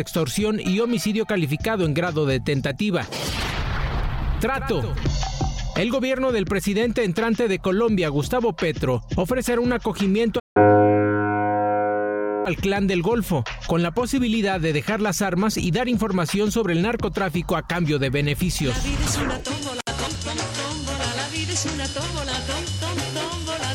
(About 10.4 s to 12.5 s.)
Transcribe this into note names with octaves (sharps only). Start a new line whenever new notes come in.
G#2